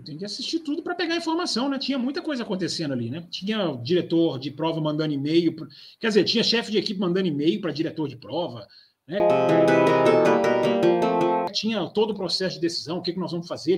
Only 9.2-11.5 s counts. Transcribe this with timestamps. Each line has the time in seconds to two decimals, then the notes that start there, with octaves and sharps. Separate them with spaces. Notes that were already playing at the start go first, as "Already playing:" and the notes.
Already playing: F3 G#3
9.30 C3
9.49 E3 G#3
9.68 C3 B4
9.86 E3 G#3 A#4
10.05 B2 A4
10.25 G3 A#3 B4
10.44 B2 A#4
10.63 G3 A#3
10.83 F3
11.02 A3 C4
11.21 F3